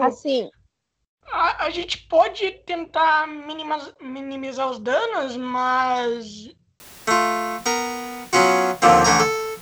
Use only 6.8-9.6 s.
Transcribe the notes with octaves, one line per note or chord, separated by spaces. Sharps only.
A3 F4
B3 A#4
F#3 B3 C#4 F4 F#4
D#2 A#2 D3 F3 C4
A1 D3 A3 G#5 A#5
A4